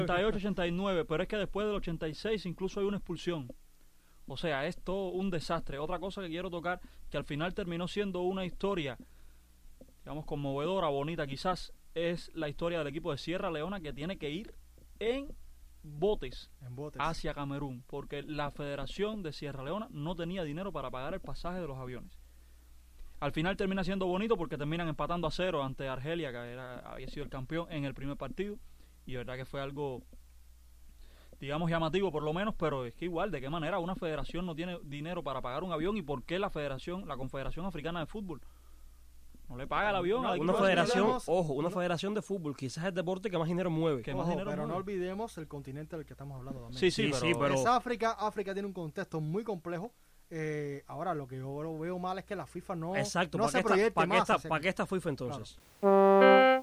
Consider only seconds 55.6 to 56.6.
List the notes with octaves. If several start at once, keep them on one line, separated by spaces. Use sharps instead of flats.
G3
C4